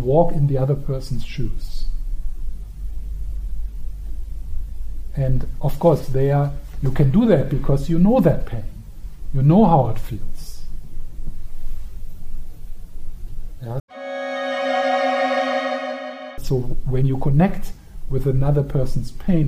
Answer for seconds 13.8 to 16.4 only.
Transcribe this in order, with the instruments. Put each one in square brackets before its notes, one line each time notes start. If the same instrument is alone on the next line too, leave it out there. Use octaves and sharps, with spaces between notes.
[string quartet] C4 C#5 D#5 F#5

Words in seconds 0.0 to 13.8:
walk in the other person's shoes. And of course there you can do that because you know that pain. You know how it feels. Yeah,